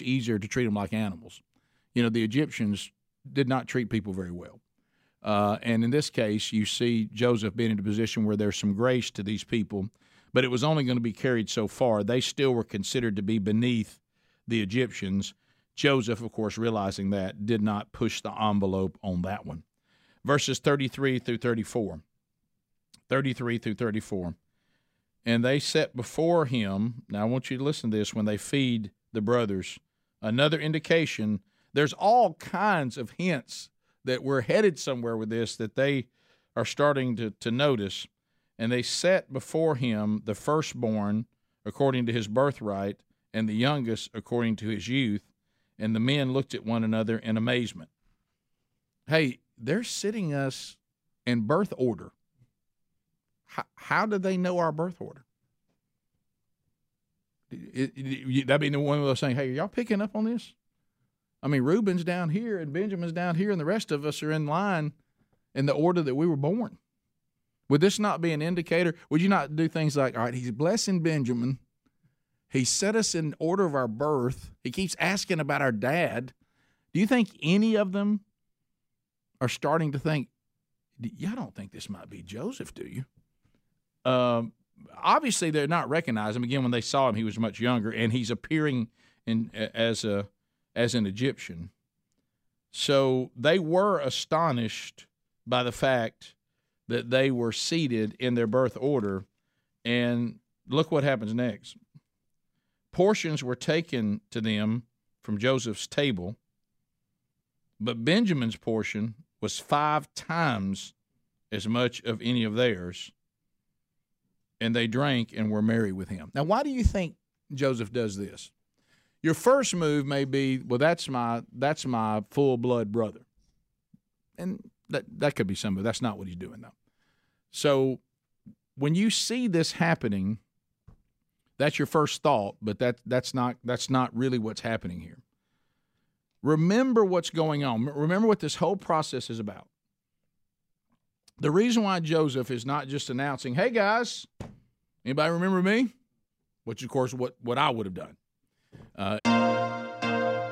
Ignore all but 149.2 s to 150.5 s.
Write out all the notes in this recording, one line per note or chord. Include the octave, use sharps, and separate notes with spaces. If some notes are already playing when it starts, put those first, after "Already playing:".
A#2 A#3 D#4 C5 F5
A#2 A#3 D#4 C5 F5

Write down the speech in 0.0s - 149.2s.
easier to treat them like animals. You know, the Egyptians did not treat people very well. Uh, and in this case, you see Joseph being in a position where there's some grace to these people, but it was only going to be carried so far. They still were considered to be beneath the Egyptians. Joseph, of course, realizing that, did not push the envelope on that one. Verses 33 through 34. 33 through 34. And they set before him, now I want you to listen to this when they feed the brothers, another indication. There's all kinds of hints that we're headed somewhere with this that they are starting to, to notice. And they set before him the firstborn according to his birthright, and the youngest according to his youth. And the men looked at one another in amazement. Hey, they're sitting us in birth order. How, how do they know our birth order? That'd be one of those saying, "Hey, are y'all picking up on this?" I mean, Reuben's down here and Benjamin's down here, and the rest of us are in line in the order that we were born. Would this not be an indicator? Would you not do things like, all right, he's blessing Benjamin. He set us in order of our birth. He keeps asking about our dad. Do you think any of them are starting to think, y'all don't think this might be Joseph, do you? Um, obviously, they're not recognizing him. Again, when they saw him, he was much younger, and he's appearing in as a as an Egyptian. So they were astonished by the fact that they were seated in their birth order. And look what happens next. Portions were taken to them from Joseph's table, but Benjamin's portion was five times as much of any of theirs. And they drank and were merry with him. Now, why do you think Joseph does this? Your first move may be, well, that's my that's my full blood brother, and that that could be some, but that's not what he's doing though. So when you see this happening, that's your first thought, but that that's not that's not really what's happening here. Remember what's going on. Remember what this whole process is about. The reason why Joseph is not just announcing, "Hey guys, anybody remember me?" Which of course what what I would have done. Uh,